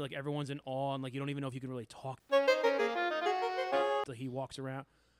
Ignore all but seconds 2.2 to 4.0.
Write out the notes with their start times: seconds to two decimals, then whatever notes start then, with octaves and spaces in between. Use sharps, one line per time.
2.32 C#4 C#5
2.48 D#4 C5
2.64 C#4 A#4
2.79 A#3 G#4
2.95 F4
3.11 D#4
3.21 F4
3.25 F#4 G#4
3.42 A#4
3.57 C5
3.72 C#4 F4 G#4 C#5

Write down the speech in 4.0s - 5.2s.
till he walks around.